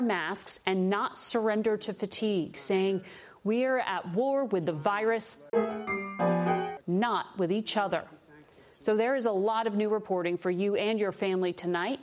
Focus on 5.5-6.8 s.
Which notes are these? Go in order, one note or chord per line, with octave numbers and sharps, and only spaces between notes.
A3 G#4 E5
F#5
G3 D6 C7
F3 B3 G4 D5 G#5
F#4 G#4 F#5 G5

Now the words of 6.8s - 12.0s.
not with each other. So there is a lot of new reporting for you and your family tonight,